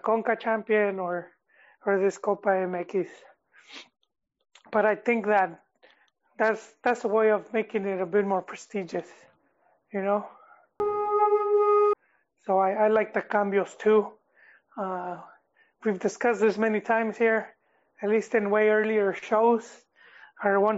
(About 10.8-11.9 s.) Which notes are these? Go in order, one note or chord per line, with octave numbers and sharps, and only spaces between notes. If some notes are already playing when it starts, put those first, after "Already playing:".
Already playing: G#4
G#4